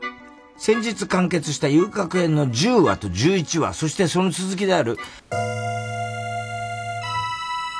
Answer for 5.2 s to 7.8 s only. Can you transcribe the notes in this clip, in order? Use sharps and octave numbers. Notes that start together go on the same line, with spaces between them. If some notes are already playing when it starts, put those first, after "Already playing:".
A2 B4 D#5 F5
B5 E6